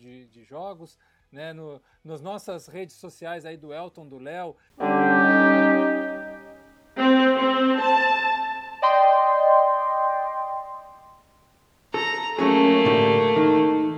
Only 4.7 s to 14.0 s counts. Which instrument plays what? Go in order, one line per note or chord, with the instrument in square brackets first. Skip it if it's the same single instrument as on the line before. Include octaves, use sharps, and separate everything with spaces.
[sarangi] D3 [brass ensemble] G3 C#4 G4
[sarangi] D#4
[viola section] C4
C4
A5
[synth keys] D5 D#5 G5 C6
[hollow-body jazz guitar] A4 [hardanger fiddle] A#5
[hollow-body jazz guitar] F#3 C#4 G#4 [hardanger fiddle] A3 A#3
[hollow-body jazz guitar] A2 D3 G4
D#3